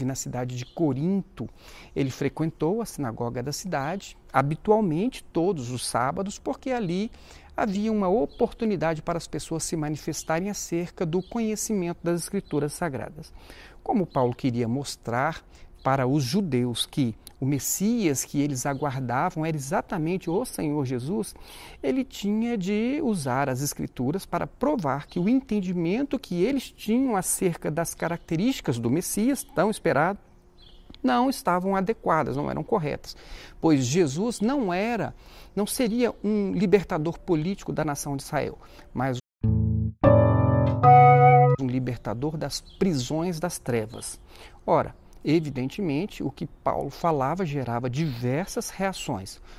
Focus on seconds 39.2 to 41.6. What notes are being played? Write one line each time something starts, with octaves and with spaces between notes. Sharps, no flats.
E2 A2
F1 A2 C3 C#5 D5
C#3 B4 F#5 D#6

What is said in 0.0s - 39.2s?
na cidade de Corinto, ele frequentou a sinagoga da cidade, habitualmente todos os sábados, porque ali havia uma oportunidade para as pessoas se manifestarem acerca do conhecimento das Escrituras Sagradas. Como Paulo queria mostrar para os judeus que o Messias que eles aguardavam era exatamente o Senhor Jesus, ele tinha de usar as Escrituras para provar que o entendimento que eles tinham acerca das características do Messias, tão esperado, não estavam adequadas, não eram corretas, pois Jesus não era, não seria um libertador político da nação de Israel, mas